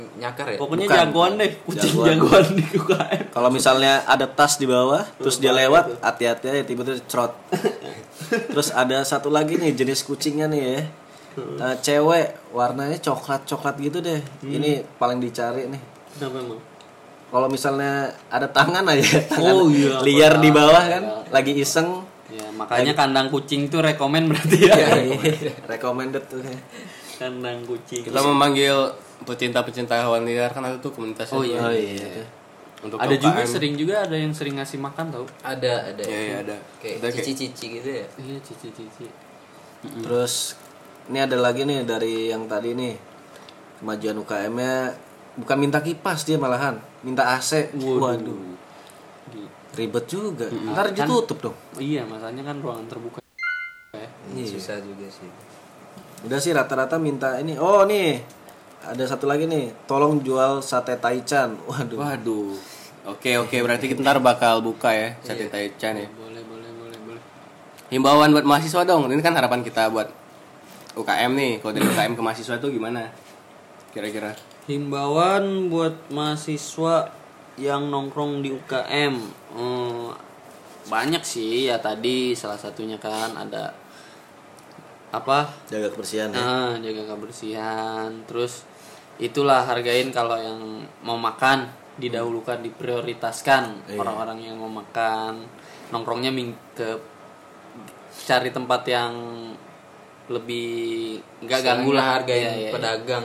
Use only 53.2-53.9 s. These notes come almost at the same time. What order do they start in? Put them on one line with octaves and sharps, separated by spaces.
C7 F6 F#6